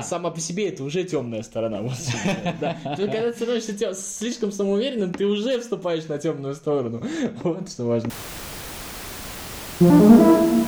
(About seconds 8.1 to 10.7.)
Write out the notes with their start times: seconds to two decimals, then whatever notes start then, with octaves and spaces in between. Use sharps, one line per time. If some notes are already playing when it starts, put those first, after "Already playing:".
9.80 F3
9.90 D4
10.00 G#3
10.09 A#3
10.19 E4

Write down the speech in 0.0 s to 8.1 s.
сама по себе это уже темная сторона. Вот, да. Когда ты становишься слишком самоуверенным, ты уже вступаешь на темную сторону. Вот что важно.